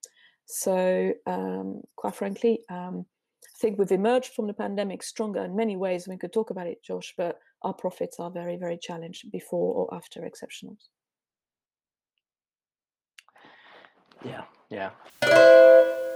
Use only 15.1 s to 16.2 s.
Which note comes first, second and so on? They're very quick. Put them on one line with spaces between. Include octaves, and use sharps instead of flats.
D4 D5 E4 C5